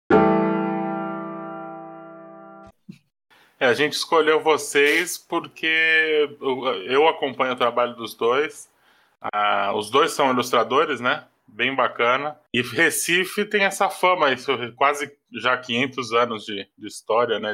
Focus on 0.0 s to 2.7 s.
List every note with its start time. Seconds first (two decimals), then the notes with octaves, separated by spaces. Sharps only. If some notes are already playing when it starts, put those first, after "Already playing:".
0.10 E3 G3 A3